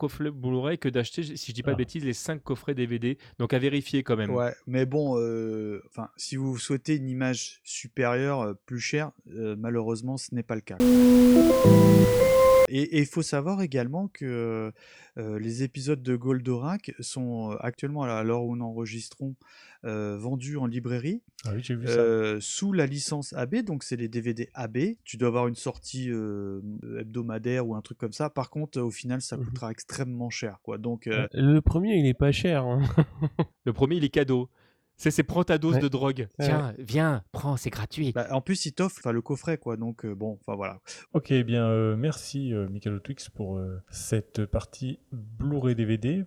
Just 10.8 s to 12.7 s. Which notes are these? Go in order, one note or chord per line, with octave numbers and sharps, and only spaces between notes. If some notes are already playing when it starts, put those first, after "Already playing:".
Already playing: B3
E4
C5
A2 E3 G3 B4
C5